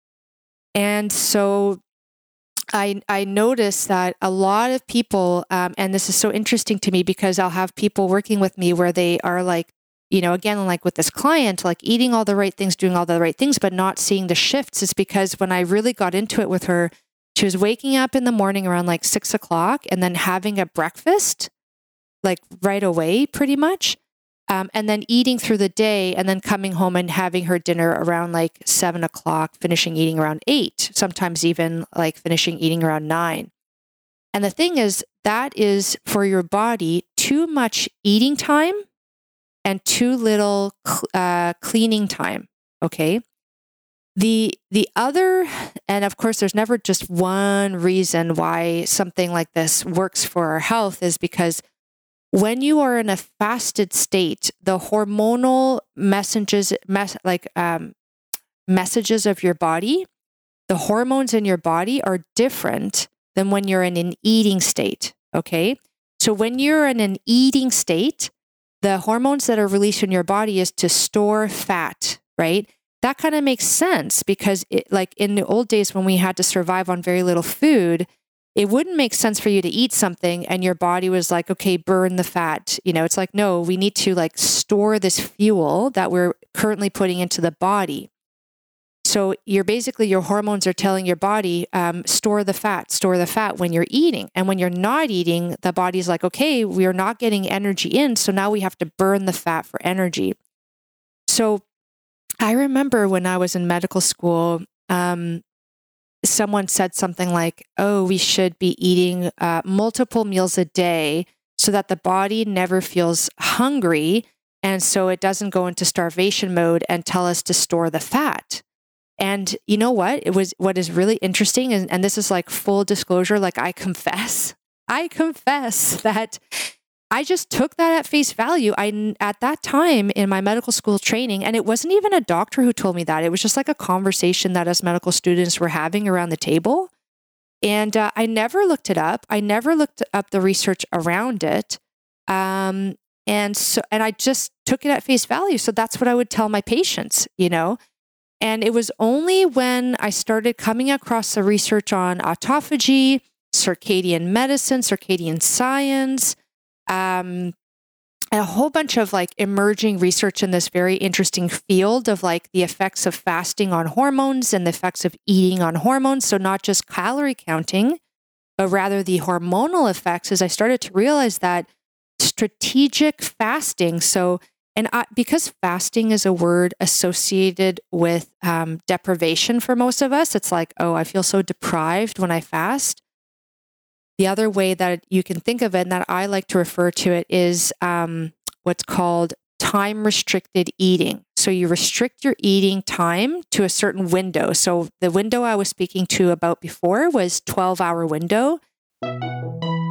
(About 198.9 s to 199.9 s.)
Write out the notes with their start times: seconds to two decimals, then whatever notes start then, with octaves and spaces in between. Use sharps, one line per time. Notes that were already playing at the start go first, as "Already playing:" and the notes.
199.02 B2 E5
199.22 E3 F#5
199.42 E3
199.62 E3 B5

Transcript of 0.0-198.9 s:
And so I, I notice that a lot of people, um, and this is so interesting to me because I'll have people working with me where they are like, you know, again, like with this client, like eating all the right things, doing all the right things, but not seeing the shifts is because when I really got into it with her, She was waking up in the morning around like six o'clock and then having a breakfast like right away, pretty much. Um, and then eating through the day and then coming home and having her dinner around like seven o'clock, finishing eating around eight, sometimes even like finishing eating around nine. And the thing is, that is for your body too much eating time and too little uh, cleaning time. Okay. The the other, and of course, there's never just one reason why something like this works for our health, is because when you are in a fasted state, the hormonal messages, mes- like um, messages of your body, the hormones in your body are different than when you're in an eating state. Okay. So when you're in an eating state, the hormones that are released in your body is to store fat, right? That kind of makes sense because, it, like in the old days when we had to survive on very little food, it wouldn't make sense for you to eat something and your body was like, okay, burn the fat. You know, it's like, no, we need to like store this fuel that we're currently putting into the body. So you're basically your hormones are telling your body um, store the fat, store the fat when you're eating, and when you're not eating, the body's like, okay, we are not getting energy in, so now we have to burn the fat for energy. So I remember when I was in medical school, um, someone said something like, "Oh, we should be eating uh, multiple meals a day so that the body never feels hungry." And so it doesn't go into starvation mode and tell us to store the fat. And you know what? It was what is really interesting, and, and this is like full disclosure, like I confess, I confess that I just took that at face value. I at that time in my medical school training, and it wasn't even a doctor who told me that. It was just like a conversation that us medical students were having around the table. And uh, I never looked it up. I never looked up the research around it. Um, and so, and I just took it at face value. So that's what I would tell my patients, you know. And it was only when I started coming across the research on autophagy, circadian medicine, circadian science, um, a whole bunch of like emerging research in this very interesting field of like the effects of fasting on hormones and the effects of eating on hormones. So, not just calorie counting, but rather the hormonal effects, as I started to realize that strategic fasting, so and I, because fasting is a word associated with um, deprivation for most of us, it's like, oh, I feel so deprived when I fast. The other way that you can think of it, and that I like to refer to it, is um, what's called time restricted eating. So you restrict your eating time to a certain window. So the window I was speaking to about before was 12 hour window,